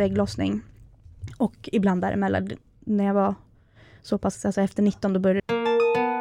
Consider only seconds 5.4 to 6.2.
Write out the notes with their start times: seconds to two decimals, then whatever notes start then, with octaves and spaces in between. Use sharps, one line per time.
5.49 A#3
5.65 A5
5.80 D#6
5.95 B3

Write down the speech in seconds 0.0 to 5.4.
och ägglossning. Och ibland däremellan. När jag var så pass, alltså efter 19 då började